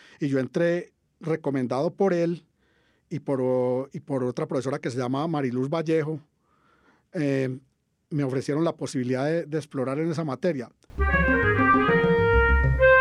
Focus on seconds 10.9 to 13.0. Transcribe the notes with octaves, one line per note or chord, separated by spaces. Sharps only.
C#2 G4
C#5
F3
C5
C4 A#4
G#2 G#4
G4
C4
G4
C4 G#4
F3 A#4
F3
G#2
C2
C2
C3
C5